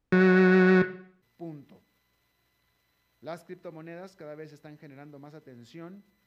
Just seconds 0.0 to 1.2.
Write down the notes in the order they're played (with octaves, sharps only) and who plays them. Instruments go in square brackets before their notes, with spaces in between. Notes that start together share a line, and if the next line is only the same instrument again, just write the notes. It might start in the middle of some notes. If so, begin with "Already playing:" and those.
[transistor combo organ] F#3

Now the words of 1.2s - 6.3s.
Punto. Las criptomonedas cada vez están generando más atención